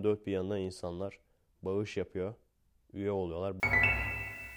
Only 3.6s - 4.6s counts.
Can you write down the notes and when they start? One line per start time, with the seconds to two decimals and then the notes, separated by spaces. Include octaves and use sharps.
3.63 C#7
3.73 B6
3.83 E7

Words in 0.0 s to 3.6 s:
dört bir yanından insanlar bağış yapıyor. Üye oluyorlar